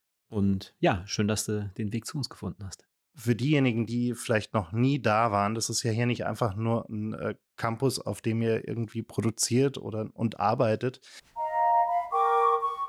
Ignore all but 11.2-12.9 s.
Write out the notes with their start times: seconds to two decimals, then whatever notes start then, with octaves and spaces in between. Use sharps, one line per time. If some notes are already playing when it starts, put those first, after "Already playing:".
11.37 D#5 F5 A#5
11.88 F5 B5
12.12 A#4 G5 C#6 D6
12.61 C#6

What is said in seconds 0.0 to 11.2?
Und ja, schön, dass du den Weg zu uns gefunden hast für diejenigen, die vielleicht noch nie da waren, das ist ja hier nicht einfach nur ein äh, Campus, auf dem ihr irgendwie produziert oder und arbeitet,